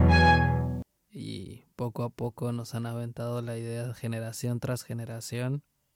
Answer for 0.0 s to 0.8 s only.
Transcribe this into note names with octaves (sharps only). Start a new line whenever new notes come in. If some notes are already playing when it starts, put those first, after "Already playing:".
Already playing: E2 B2 F#3
G#5